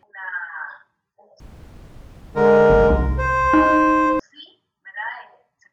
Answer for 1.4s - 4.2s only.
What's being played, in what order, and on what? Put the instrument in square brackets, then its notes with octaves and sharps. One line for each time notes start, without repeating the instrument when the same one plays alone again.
[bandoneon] D3 G#3 A#4
[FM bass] G1
C2
[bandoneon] C5
[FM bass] D#4